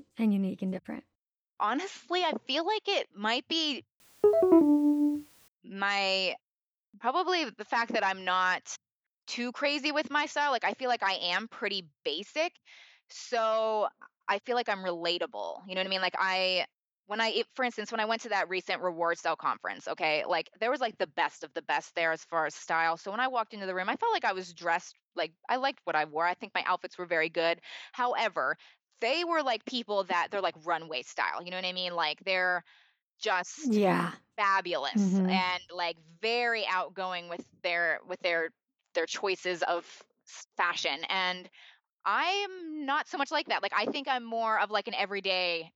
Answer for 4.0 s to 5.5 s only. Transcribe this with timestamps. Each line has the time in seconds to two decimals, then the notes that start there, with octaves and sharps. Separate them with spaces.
4.24 G#4
4.33 E5
4.43 F#4
4.52 E4
4.61 D4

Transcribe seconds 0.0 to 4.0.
and unique and different? honestly, I feel like it might be